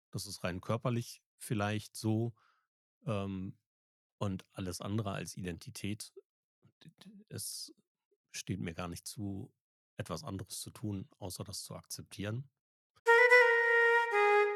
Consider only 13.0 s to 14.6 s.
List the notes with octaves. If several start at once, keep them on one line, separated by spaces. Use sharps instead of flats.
A#4
B4
B4
A#4
G#4